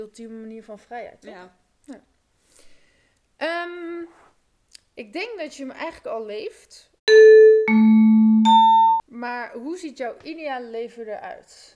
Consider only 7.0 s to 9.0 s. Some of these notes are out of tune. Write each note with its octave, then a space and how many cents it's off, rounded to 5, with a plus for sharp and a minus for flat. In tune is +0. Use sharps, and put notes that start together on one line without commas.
A4 -15
A3 -10
A5 +40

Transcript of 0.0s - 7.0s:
ultieme manier van vrijheid, toch? Ja. Ehm, ik denk dat je hem eigenlijk al leeft.